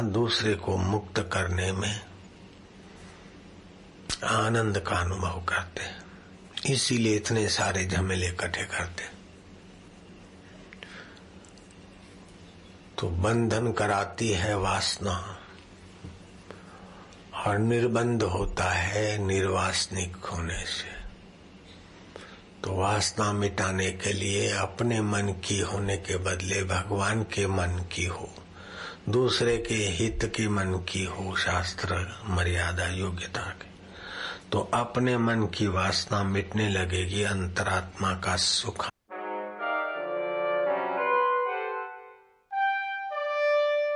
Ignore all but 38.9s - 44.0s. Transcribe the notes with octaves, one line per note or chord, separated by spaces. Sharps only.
G#2 F#3
D#4 G4 A#4 D5 E5 F5
D3 F3 F#3 D5
C3 F#3 G3 C#4
B4 C6
G4 A4 B4 C5 F#5
G5
D5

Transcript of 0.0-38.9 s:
दूसरे को मुक्त करने में आनंद का अनुभव करते इसीलिए इतने सारे झमेले इकट्ठे करते तो बंधन कराती है वासना। और निर्बंध होता है निर्वासनिक होने से। तो वासना मिटाने के लिए अपने मन की होने के बदले भगवान के मन की हो। दूसरे के हित के मन की हो, शास्त्र मर्यादा योग्यता के। तो अपने मन की वासना मिटने लगेगी, अंतरात्मा का सुख